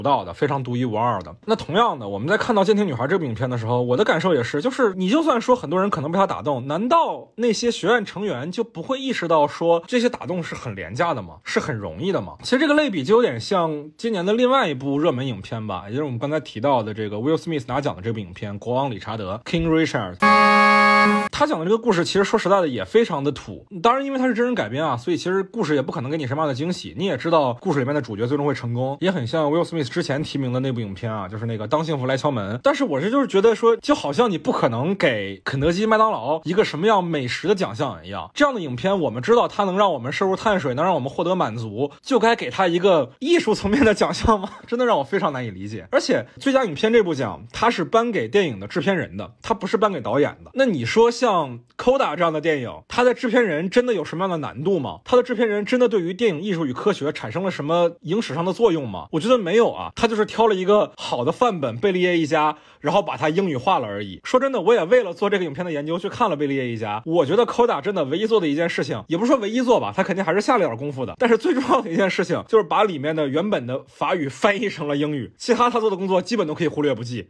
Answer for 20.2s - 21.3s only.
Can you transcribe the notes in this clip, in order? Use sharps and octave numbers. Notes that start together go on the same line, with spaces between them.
G#3 C#5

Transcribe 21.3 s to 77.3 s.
他讲的这个故事其实说实在的也非常的土。当然，因为它是真人改编啊，所以其实故事也不可能给你什么样的惊喜。你也知道故事里面的主角最终会成功，也很像 Will Smith 之前提名的那部影片。啊，就是那个当幸福来敲门。但是我这就是觉得说，就好像你不可能给肯德基、麦当劳一个什么样美食的奖项一样。这样的影片，我们知道它能让我们摄入碳水，能让我们获得满足，就该给它一个艺术层面的奖项吗？真的让我非常难以理解。而且最佳影片这部奖，它是颁给电影的制片人的，它不是颁给导演的。那你说像《Coda》这样的电影，它的制片人真的有什么样的难度吗？它的制片人真的对于电影艺术与科学产生了什么影史上的作用吗？我觉得没有啊，他就是挑了一个。好的范本《贝利叶一家》，然后把它英语化了而已。说真的，我也为了做这个影片的研究去看了《贝利叶一家》。我觉得 Koda 真的唯一做的一件事情，也不是说唯一做吧，他肯定还是下了点功夫的。但是最重要的一件事情，就是把里面的原本的法语翻译成了英语，其他他做的工作基本都可以忽略不计。